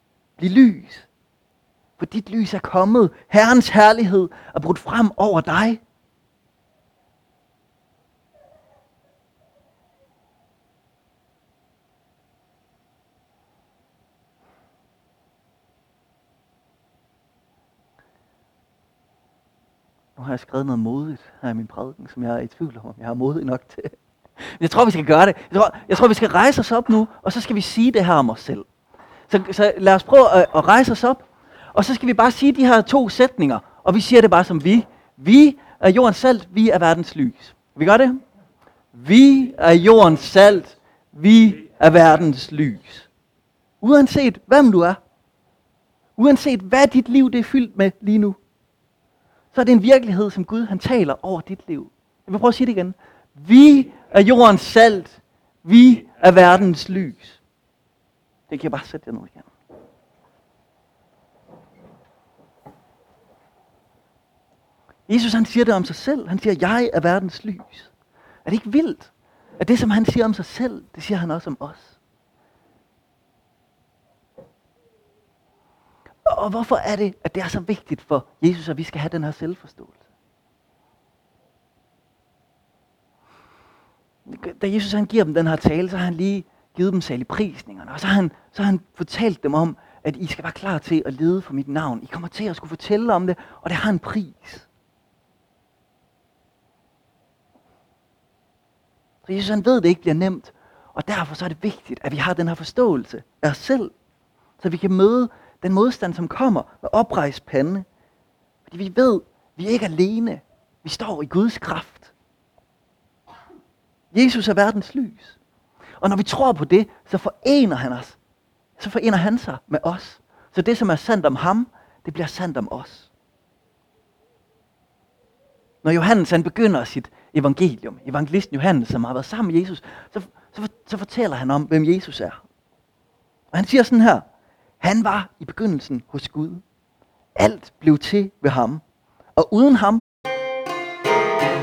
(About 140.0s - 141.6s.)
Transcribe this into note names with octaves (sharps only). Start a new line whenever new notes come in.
C4
F4 F#4
F3 G#3 A3 C4 A#4
G2 C#3 F3 G#5